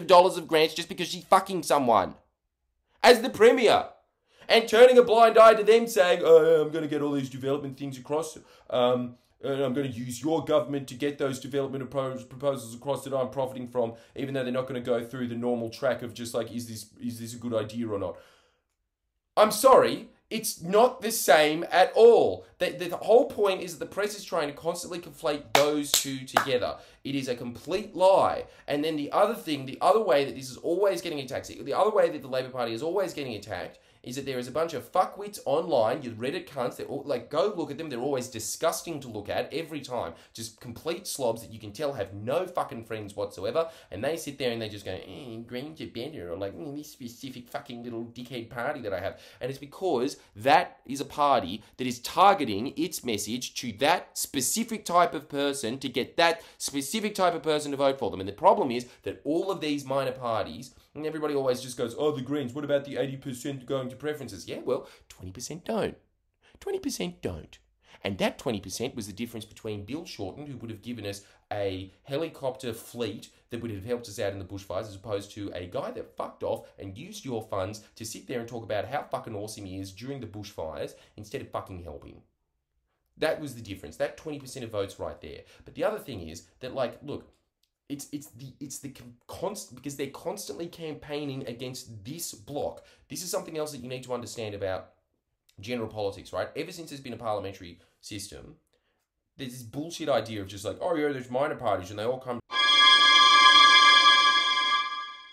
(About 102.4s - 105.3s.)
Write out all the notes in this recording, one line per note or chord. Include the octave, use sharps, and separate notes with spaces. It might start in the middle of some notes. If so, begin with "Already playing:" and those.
C6 D6 G#6